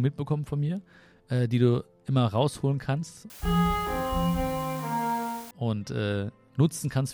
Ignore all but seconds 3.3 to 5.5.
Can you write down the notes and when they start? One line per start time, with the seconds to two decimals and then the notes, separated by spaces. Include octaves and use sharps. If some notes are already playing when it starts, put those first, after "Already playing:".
3.43 F3 G#4
3.66 G3
3.89 D#3 C4
4.12 F3
4.34 D#3 C4
4.81 A#3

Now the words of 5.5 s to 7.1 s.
und äh, nutzen kannst